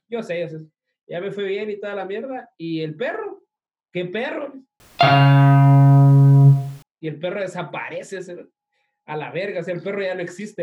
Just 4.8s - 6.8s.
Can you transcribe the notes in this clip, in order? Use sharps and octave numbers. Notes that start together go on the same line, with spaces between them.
C#3 F5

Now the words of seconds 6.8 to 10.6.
Y el perro desaparece a la verga. O sea, el perro ya no existe.